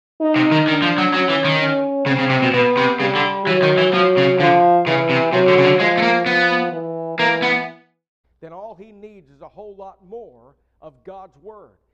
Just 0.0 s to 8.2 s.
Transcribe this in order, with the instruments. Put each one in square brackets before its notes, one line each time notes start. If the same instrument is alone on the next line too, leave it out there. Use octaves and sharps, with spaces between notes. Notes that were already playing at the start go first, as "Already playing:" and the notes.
[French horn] D#4
[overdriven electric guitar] C3
D#3
[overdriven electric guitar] D#3 [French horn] D4
[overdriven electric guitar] F3
F#3
[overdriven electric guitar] F#3 [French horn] C#4
[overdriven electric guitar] E3
D#3
[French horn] C#4
[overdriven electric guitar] C#3 [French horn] C4
[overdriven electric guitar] C#3
C3
B2
[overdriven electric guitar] B2 [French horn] B3
[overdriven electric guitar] C3
[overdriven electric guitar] C#3 [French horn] G3
[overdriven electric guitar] D3
[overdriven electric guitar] E3 [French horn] F#3
[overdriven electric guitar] D#3
E3
[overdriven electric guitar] F3 [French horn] F#3
[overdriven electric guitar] C#3
[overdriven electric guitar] D3 [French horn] F3
[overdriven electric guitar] C#3 [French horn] E3
[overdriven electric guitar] C3
[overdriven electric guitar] C3 [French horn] F#3
[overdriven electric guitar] D3
C#3
D3
[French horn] F3 [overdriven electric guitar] G#3
[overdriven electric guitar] A3
A#3
[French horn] F3 [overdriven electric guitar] B3
[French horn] E3
[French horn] E3 [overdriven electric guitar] A#3
[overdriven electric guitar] B3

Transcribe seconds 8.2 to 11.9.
then all he needs is a whole lot more of God's Word.